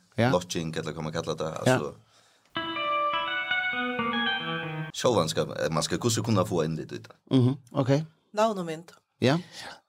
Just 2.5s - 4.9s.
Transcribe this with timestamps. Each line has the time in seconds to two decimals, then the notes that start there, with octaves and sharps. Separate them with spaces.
2.57 E4
2.76 D5
3.13 E4
3.28 F#5
3.51 F#5
3.73 B3
3.99 A#3
4.13 G#5
4.26 G5
4.40 E3
4.63 D#3